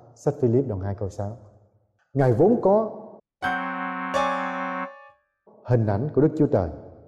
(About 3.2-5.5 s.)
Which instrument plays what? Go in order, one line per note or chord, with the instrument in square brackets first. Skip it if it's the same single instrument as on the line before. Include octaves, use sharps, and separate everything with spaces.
[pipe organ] F#3 C4 [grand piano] F#5 G6
[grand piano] C#5 D5 G#5